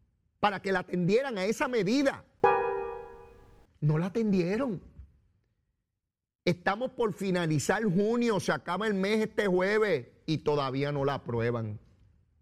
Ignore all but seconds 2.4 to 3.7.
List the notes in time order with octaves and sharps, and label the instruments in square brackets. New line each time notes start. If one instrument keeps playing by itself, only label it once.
[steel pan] G4 A#4 B4 G#5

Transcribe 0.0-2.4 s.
para que la atendieran a esa medida.